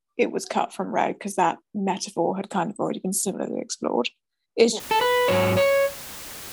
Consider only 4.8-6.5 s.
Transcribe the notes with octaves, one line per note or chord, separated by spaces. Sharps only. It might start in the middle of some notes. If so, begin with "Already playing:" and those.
A4
B4
G#2 F#3 C#5
C#5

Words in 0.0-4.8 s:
it was cut from red because that metaphor had kind of already been similarly explored. It's Yeah.